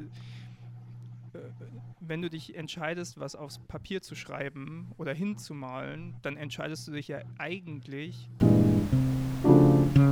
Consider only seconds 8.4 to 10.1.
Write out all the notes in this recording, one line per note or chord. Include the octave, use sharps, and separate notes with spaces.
G2 A#2 E3 G#3
C3
C#3 F3 A3 D4 F#4
C#3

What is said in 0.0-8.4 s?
Die- äh, Wenn du dich entscheidest, was aufs Papier zu schreiben oder hinzumalen, dann entscheidest du dich ja eigentlich,